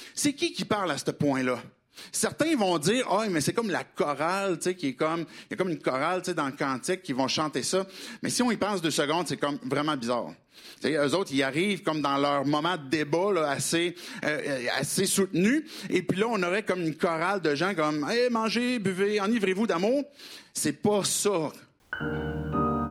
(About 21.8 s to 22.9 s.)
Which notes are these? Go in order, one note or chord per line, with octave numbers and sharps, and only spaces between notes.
F#6
D#2 D3 G3 A#3 F6
D#2 D3 G3 A#3 D#6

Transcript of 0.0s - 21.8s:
C'est qui qui parle à ce point-là? Certains vont dire, oh, mais c'est comme la chorale, tu sais, qui est comme, il y a comme une chorale, tu sais, dans le cantique, qui vont chanter ça. Mais si on y pense deux secondes, c'est comme vraiment bizarre. sais, eux autres, ils arrivent comme dans leur moment de débat là, assez euh, assez soutenu, et puis là, on aurait comme une chorale de gens comme, hey, mangez, buvez, enivrez-vous d'amour. C'est pas ça.